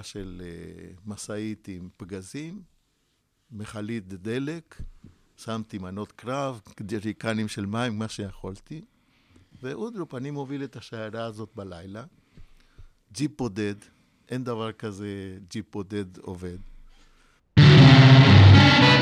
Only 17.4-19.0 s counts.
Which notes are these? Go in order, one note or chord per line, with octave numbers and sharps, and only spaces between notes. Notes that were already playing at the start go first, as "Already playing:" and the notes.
D3 F#3
C3 C#4
G2 C#3
C#4 D4
C#3 B4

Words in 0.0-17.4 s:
של אה, משאית עם פגזים, מכלית דלק, שמתי מנות קרב, ג'ריקנים של מים, מה שיכולתי, ואודרופ, אני מוביל את השיירה הזאת בלילה. ג'יפ בודד, אין דבר כזה ג'יפ בודד עובד.